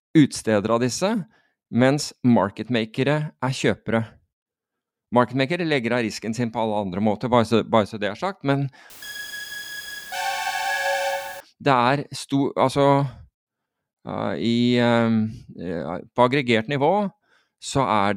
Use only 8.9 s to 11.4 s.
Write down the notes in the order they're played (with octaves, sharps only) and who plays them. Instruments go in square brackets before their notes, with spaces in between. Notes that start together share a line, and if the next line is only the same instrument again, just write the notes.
[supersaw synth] G#6
[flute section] C#5 [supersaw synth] F#5 G5 A5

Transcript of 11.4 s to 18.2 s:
det er stor Altså uh, i, uh, På aggregert nivå så er